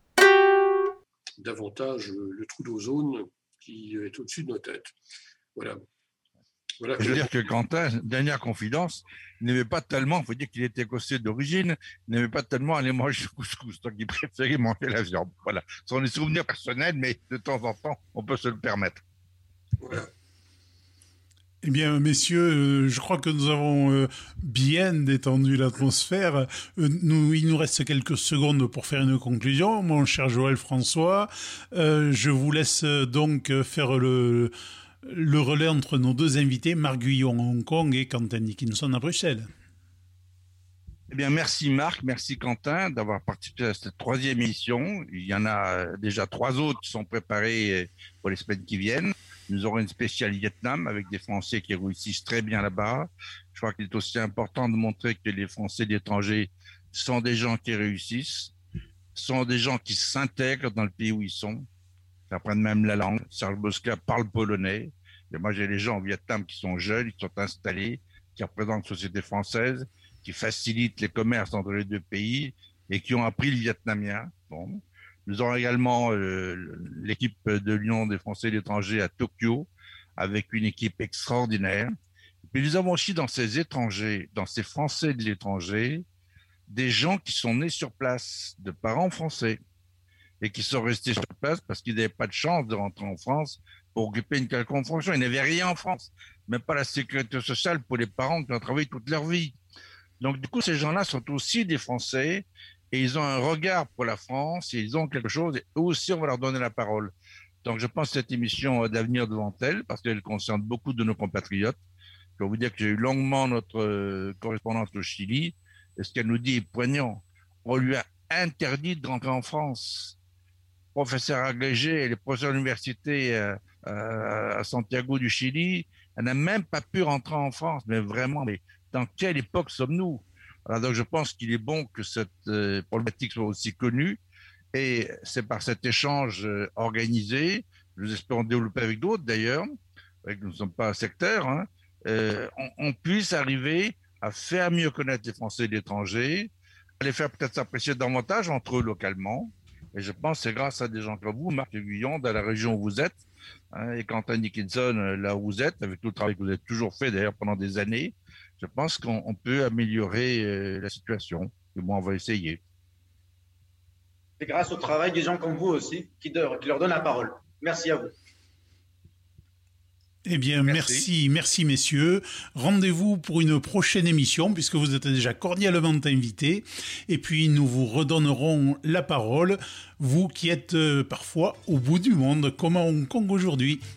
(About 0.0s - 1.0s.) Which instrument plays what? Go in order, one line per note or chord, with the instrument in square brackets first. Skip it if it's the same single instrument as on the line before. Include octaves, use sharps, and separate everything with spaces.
[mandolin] F#4 G4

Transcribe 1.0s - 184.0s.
davantage le trou d'ozone qui est au-dessus de nos têtes. Voilà. Voilà. Je veux dire que Quentin, dernière confidence, n'aimait pas tellement, il faut dire qu'il était écossais d'origine, n'aimait pas tellement aller manger le couscous, donc il préférait manger la viande. Voilà. Ce sont des souvenirs personnels, mais de temps en temps, on peut se le permettre. Voilà. Eh bien, messieurs, je crois que nous avons bien détendu l'atmosphère. Nous, il nous reste quelques secondes pour faire une conclusion. Mon cher Joël François, je vous laisse donc faire le, le relais entre nos deux invités, Marc Guillon à Hong Kong et Quentin Dickinson à Bruxelles. Eh bien, merci Marc, merci Quentin d'avoir participé à cette troisième émission. Il y en a déjà trois autres qui sont préparés pour les semaines qui viennent. Nous aurons une spéciale Vietnam avec des Français qui réussissent très bien là-bas. Je crois qu'il est aussi important de montrer que les Français d'étranger sont des gens qui réussissent, sont des gens qui s'intègrent dans le pays où ils sont, apprennent même la langue. Serge Bosca parle polonais. Et moi, j'ai des gens au Vietnam qui sont jeunes, qui sont installés, qui représentent la société française, qui facilitent les commerces entre les deux pays et qui ont appris le vietnamien. Bon. Nous aurons également euh, l'équipe de l'Union des Français de l'étranger à Tokyo, avec une équipe extraordinaire. Puis nous avons aussi dans ces étrangers, dans ces Français de l'étranger, des gens qui sont nés sur place, de parents français, et qui sont restés sur place parce qu'ils n'avaient pas de chance de rentrer en France pour occuper une quelconque fonction. Ils n'avaient rien en France, même pas la sécurité sociale pour les parents qui ont travaillé toute leur vie. Donc du coup, ces gens-là sont aussi des Français et ils ont un regard pour la France et ils ont quelque chose et eux aussi on va leur donner la parole. Donc je pense que cette émission a d'avenir devant elle parce qu'elle concerne beaucoup de nos compatriotes. Je vais vous dire que j'ai eu longuement notre euh, correspondance au Chili et ce qu'elle nous dit est poignant. On lui a interdit de rentrer en France. Professeur agrégé, elle est professeur d'université euh, euh, à Santiago du Chili. Elle n'a même pas pu rentrer en France. Mais vraiment, mais dans quelle époque sommes-nous? Alors donc je pense qu'il est bon que cette euh, problématique soit aussi connue. Et c'est par cet échange euh, organisé, nous espérons développer avec d'autres d'ailleurs, nous ne sommes pas sectaires, hein, euh, on, on, puisse arriver à faire mieux connaître les Français de l'étranger, à les faire peut-être s'apprécier davantage entre eux localement. Et je pense que c'est grâce à des gens comme vous, Marc Aiguillon, dans la région où vous êtes, hein, et Quentin Dickinson, euh, là où vous êtes, avec tout le travail que vous avez toujours fait d'ailleurs pendant des années, je pense qu'on peut améliorer euh, la situation. Et bon, on va essayer. C'est grâce au travail des gens comme vous aussi qui, qui leur donnent la parole. Merci à vous. Eh bien, merci. merci, merci messieurs. Rendez-vous pour une prochaine émission puisque vous êtes déjà cordialement invités. Et puis, nous vous redonnerons la parole, vous qui êtes euh, parfois au bout du monde, comme à Hong Kong aujourd'hui.